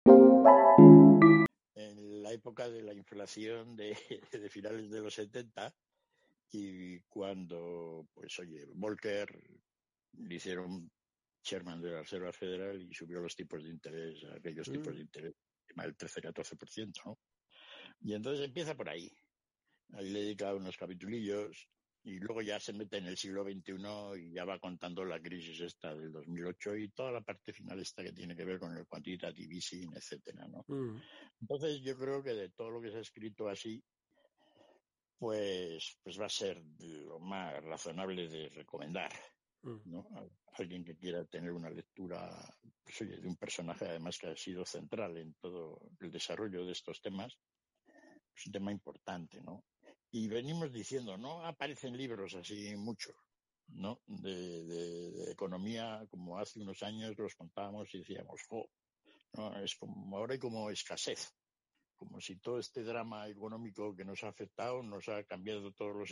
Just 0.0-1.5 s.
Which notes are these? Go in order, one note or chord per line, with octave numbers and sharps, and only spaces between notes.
A#3 C4 G4 A#4 C5 F5
C#5 E5 G#5 A5 B5
D#3 G#3 C#4 F4
E4 D6 B6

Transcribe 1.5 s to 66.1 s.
en la época de la inflación de, finales de los 70 y cuando, pues oye, Volcker le hicieron chairman de la Reserva Federal y subió los tipos de interés, aquellos tipos de mm. interés, del 13-14%, ¿no? Y entonces empieza por ahí. Ahí le dedica unos capitulillos y luego ya se mete en el siglo XXI y ya va contando la crisis esta del 2008 y toda la parte final esta que tiene que ver con el quantitative easing, etcétera, ¿no? Mm. Entonces yo creo que de todo lo que se ha escrito así, pues, pues va a ser lo más razonable de recomendar, mm. ¿no? alguien que quiera tener una lectura pues, de un personaje además que ha sido central en todo el desarrollo de estos temas, es un tema importante, ¿no? y venimos diciendo, no aparecen libros así mucho, ¿no? De, economía, como hace unos años los contábamos y decíamos, jo, ¿no? Es como ahora hay como escasez, como si todo este drama económico que nos ha afectado nos ha cambiado todos los